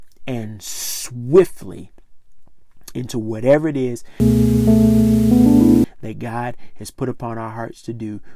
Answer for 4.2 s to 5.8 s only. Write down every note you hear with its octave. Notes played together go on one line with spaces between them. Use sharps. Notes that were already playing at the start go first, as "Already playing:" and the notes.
Already playing: C#2 B2 A3 B3 G#4
A3
B3
D4
E4